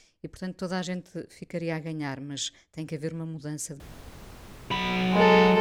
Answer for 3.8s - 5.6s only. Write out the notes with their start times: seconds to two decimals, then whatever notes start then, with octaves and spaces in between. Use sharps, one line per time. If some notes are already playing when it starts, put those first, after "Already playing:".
4.71 F#3 B5
5.13 G#3 A4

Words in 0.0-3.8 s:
E portanto toda a gente ficaria a ganhar, mas tem que haver uma mudança de